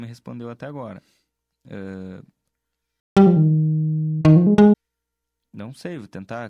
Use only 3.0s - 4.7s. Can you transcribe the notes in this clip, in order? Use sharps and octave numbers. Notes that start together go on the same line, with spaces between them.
G3
F3
D#3
D#3
F3
G#3
G#3